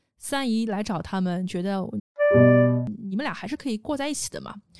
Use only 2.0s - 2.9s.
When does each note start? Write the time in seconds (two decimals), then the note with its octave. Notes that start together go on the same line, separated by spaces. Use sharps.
2.18 D5
2.30 B2 G3